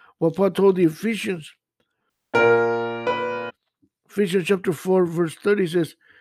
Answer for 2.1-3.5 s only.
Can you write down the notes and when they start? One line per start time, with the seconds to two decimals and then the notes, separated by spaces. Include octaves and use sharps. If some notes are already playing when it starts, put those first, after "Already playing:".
2.34 A#2 A#4
3.07 B4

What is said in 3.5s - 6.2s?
Ephesians chapter 4, verse 30 says,